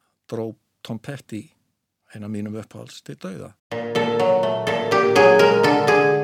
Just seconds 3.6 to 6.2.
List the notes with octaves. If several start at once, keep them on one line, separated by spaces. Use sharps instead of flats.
A#2
A#2 A4
F#3
A3
A#2 A4
A#2 G4
F#3 G#4
G#3 A#4
D3 A4
D3 G#4